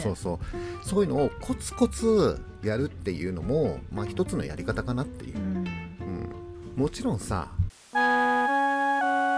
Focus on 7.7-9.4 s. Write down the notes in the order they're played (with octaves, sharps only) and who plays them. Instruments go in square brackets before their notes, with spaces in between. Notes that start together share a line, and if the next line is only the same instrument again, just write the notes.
[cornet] B3 [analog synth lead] G#5
[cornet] C#4
[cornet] C#4 [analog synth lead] F#5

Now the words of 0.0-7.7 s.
そうそうそう。そういうのをコツコツやるっていうのも、まあ、一つのやり方かなっていう。う、んうん、もちろんさ